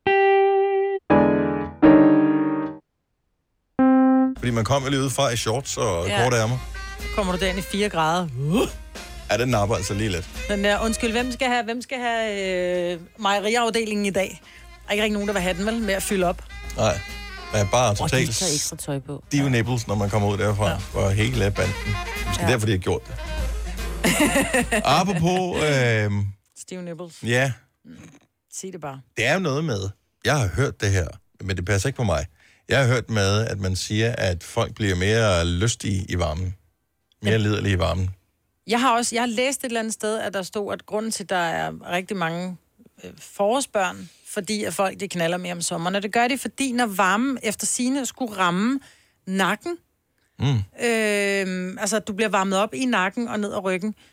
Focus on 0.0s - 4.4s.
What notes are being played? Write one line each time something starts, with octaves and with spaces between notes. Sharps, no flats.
G4
E2 D3 G#3 D5 G#5 B5
D3 D#3 G3 D#4 A#4 C#5
C4